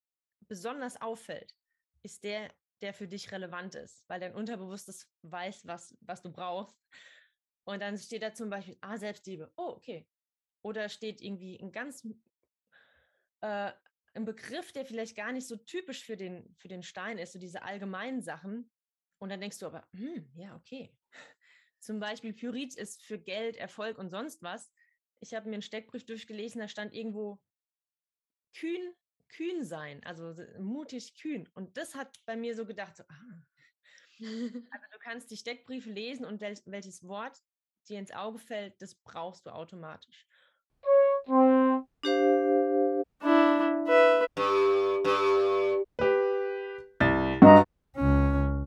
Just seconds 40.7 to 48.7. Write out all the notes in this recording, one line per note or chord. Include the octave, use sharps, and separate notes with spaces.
C#5
C4
D4 G4 C5 F5
D4 E4
B4 E5
G2
G2
G4 B4
C2 A6
G2 F#4 D#5 A#5
C#2 C#4